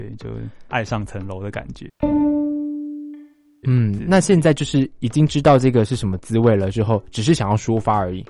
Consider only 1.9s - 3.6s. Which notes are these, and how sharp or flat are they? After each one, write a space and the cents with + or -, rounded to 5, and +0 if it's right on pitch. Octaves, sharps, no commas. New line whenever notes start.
D4 +5